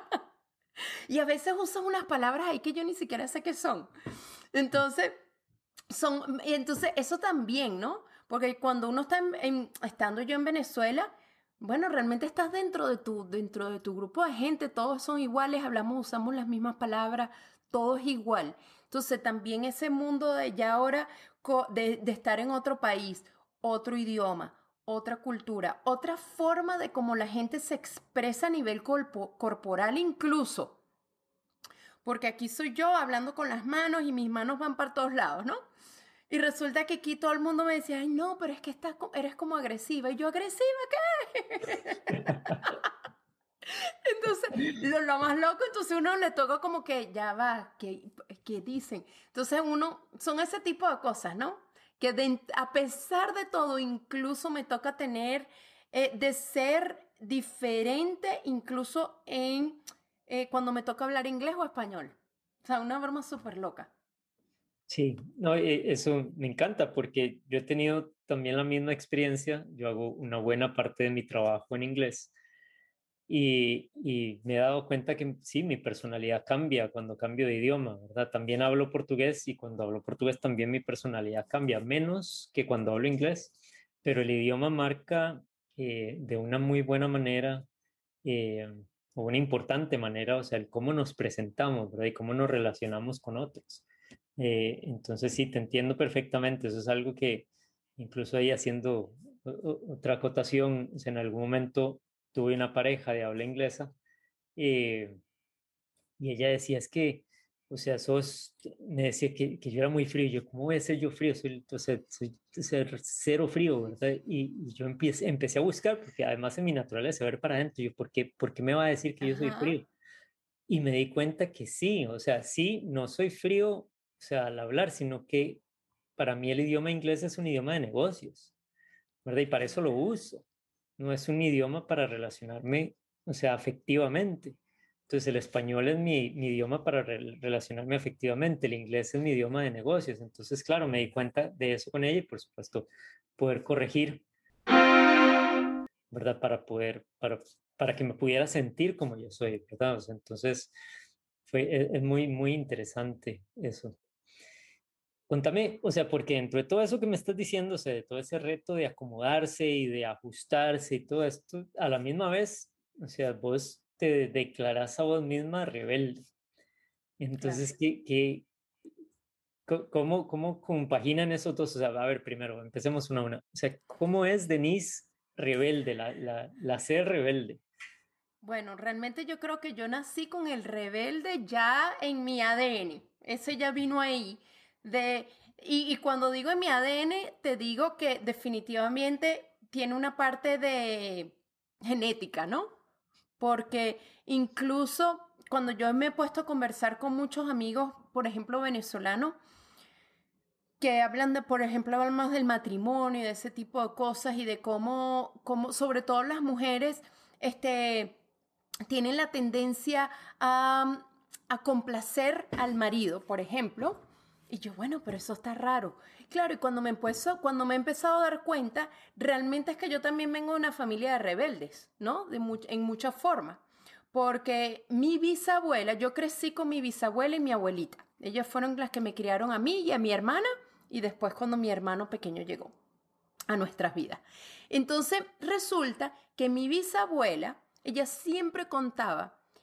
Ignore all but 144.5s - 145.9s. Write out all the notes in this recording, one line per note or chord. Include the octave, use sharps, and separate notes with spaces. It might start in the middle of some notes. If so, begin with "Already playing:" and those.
C4 D#4 F4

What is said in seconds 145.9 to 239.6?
¿verdad? Para poder, para, para que me pudiera sentir como yo soy, ¿verdad? entonces, fue, es, muy, muy interesante eso. Cuéntame, o sea, porque dentro de todo eso que me estás diciendo, o sea, de todo ese reto de acomodarse y de ajustarse y todo esto, a la misma vez, o sea, vos te declaras a vos misma rebelde. Entonces, ¿qué, qué, cómo, ¿cómo compaginan esos dos? O sea, a ver, primero, empecemos una a una. O sea, ¿cómo es Denise rebelde, la, la, la ser rebelde? Bueno, realmente yo creo que yo nací con el rebelde ya en mi ADN. Ese ya vino ahí. De, y, cuando digo en mi ADN, te digo que definitivamente tiene una parte de genética, ¿no? Porque incluso cuando yo me he puesto a conversar con muchos amigos, por ejemplo, venezolanos, que hablan de, por ejemplo, hablan más del matrimonio y de ese tipo de cosas y de cómo, cómo sobre todo las mujeres, este, tienen la tendencia a complacer al marido, por ejemplo. Y yo, bueno, pero eso está raro. Claro, y cuando me empezó, cuando me he empezado a dar cuenta, realmente es que yo también vengo de una familia de rebeldes, ¿no? De en muchas formas porque mi bisabuela, yo crecí con mi bisabuela y mi abuelita. Ellas fueron las que me criaron a mí y a mi hermana y después cuando mi hermano pequeño llegó a nuestras vidas. Entonces resulta que mi bisabuela, ella siempre contaba,